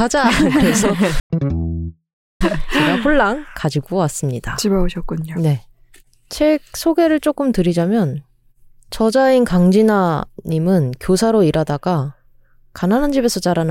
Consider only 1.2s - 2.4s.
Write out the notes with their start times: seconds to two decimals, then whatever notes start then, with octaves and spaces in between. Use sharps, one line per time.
1.33 E3
1.41 C#3
1.50 E2